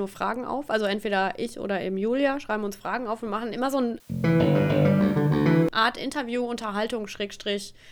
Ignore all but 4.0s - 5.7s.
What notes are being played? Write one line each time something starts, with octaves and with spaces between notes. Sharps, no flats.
F1
E3
G1
G2
G1
G3
D2
D3
D2
E3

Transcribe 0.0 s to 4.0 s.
nur Fragen auf. Also entweder ich oder eben Julia schreiben uns Fragen auf und machen immer so eine